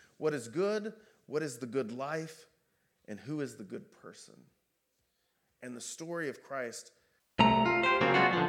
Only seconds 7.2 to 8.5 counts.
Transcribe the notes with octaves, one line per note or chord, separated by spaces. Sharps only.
C2 A3 A#5
F4
G4 C5
C#3 F#3 A#3 C4
G#3 B3 D4 F4 F#4
D3 F3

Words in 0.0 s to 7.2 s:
what is good? What is the good life? And who is the good person? And the story of Christ